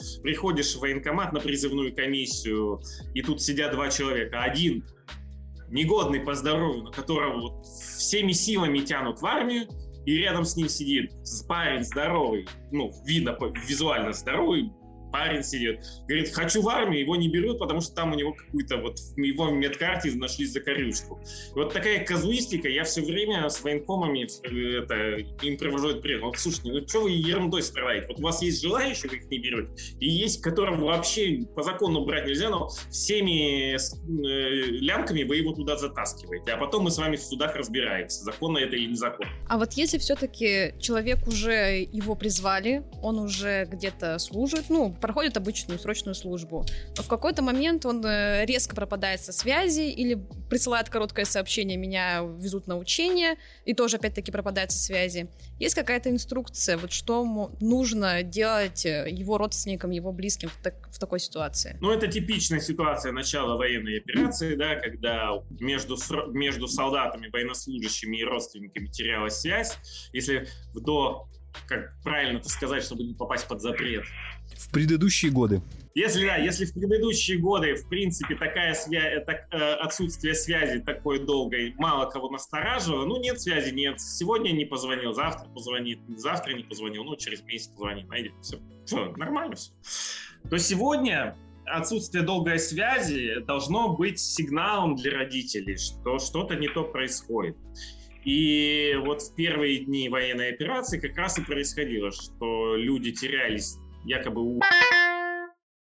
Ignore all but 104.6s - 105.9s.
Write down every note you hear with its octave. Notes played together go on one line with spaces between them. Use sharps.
G4
F4
B4
F4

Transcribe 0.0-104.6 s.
приходишь в военкомат на призывную комиссию, и тут сидят два человека. Один негодный по здоровью, на которого вот всеми силами тянут в армию, и рядом с ним сидит парень здоровый, ну, видно, визуально здоровый, парень сидит, говорит, хочу в армию, его не берут, потому что там у него какую-то вот в его медкарте нашли закорючку. И вот такая казуистика, я все время с военкомами э, это, им провожу этот пример. Вот, слушайте, ну что вы ерундой строите? Вот у вас есть желающие, вы их не берете, и есть, которым вообще по закону брать нельзя, но всеми э, лямками вы его туда затаскиваете, а потом мы с вами в судах разбираемся, законно это или незаконно. А вот если все-таки человек уже его призвали, он уже где-то служит, ну, проходит обычную срочную службу. Но в какой-то момент он э, резко пропадает со связи или присылает короткое сообщение, меня везут на учение, и тоже опять-таки пропадает со связи. Есть какая-то инструкция, вот что нужно делать э, его родственникам, его близким в, так, в такой ситуации? Ну, это типичная ситуация начала военной операции, да, когда между, между солдатами, военнослужащими и родственниками терялась связь. Если до как правильно это сказать, чтобы не попасть под запрет? В предыдущие годы. Если да, если в предыдущие годы, в принципе, такая связь, так, э, отсутствие связи такой долгой мало кого настораживало, ну нет связи, нет. Сегодня не позвонил, завтра позвонит, завтра не позвонил, ну через месяц позвонит, найдет, все, все нормально все. То сегодня отсутствие долгой связи должно быть сигналом для родителей, что что-то не то происходит. И вот в первые дни военной операции как раз и происходило, что люди терялись, якобы